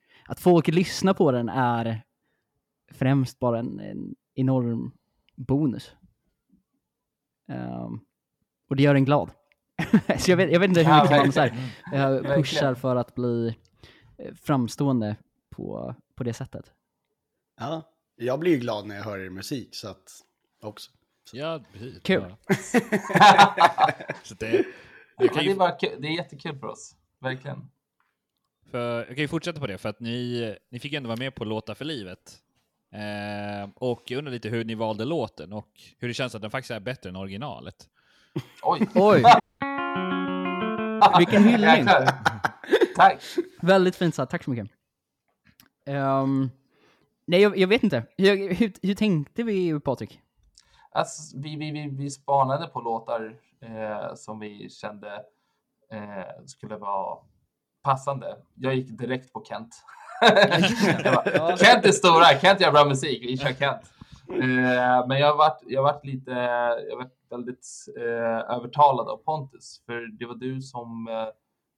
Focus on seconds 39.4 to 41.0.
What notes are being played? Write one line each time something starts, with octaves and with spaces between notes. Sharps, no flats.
C#4
F4
F#3
C#4
F#3
F4
A3
A3